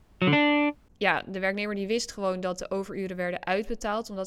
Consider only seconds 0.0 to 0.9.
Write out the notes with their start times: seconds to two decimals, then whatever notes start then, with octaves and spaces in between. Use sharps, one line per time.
0.22 F#3
0.27 D3
0.33 D4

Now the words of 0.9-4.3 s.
ja, de werknemer die wist gewoon dat de overuren werden uitbetaald, omdat